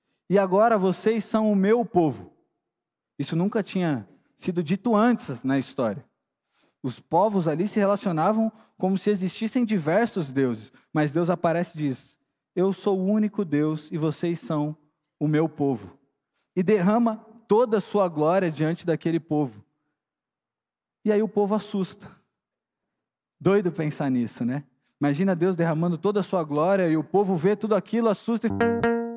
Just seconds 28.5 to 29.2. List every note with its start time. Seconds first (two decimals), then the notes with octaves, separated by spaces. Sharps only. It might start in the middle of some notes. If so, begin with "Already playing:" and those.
Already playing: G2
28.61 A#3
28.83 A#3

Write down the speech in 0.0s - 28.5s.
e agora vocês são o meu povo. Isso nunca tinha sido dito antes na história. Os povos ali se relacionavam como se existissem diversos deuses, mas Deus aparece e diz: Eu sou o único Deus e vocês são o meu povo. E derrama toda a sua glória diante daquele povo. E aí o povo assusta. Doido pensar nisso, né? Imagina Deus derramando toda a sua glória e o povo vê tudo aquilo, assusta e